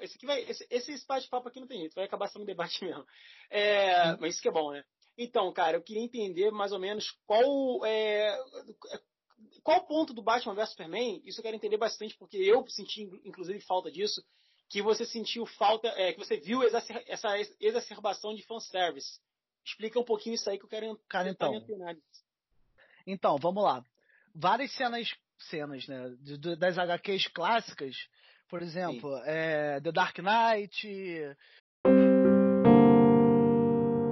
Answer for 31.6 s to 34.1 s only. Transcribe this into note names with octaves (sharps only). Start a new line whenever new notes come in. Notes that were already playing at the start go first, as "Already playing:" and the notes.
G3 C4
G3
D3 A#3